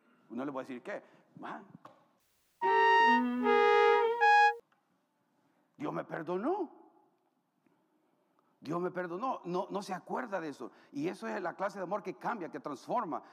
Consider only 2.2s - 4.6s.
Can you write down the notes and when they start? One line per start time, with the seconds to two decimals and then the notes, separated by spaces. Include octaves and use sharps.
2.63 G4 A4 A#5
3.03 B3
3.43 G#4 A#4
4.21 G#5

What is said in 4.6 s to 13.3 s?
Dios me perdonó. Dios me perdonó, no, no se acuerda de eso. Y eso es la clase de amor que cambia, que transforma.